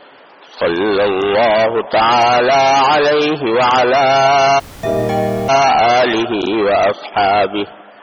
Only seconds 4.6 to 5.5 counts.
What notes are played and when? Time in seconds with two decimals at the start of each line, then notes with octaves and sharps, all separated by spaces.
4.83 A#2 G3 A#3 D#4 E5
5.09 D#5 G5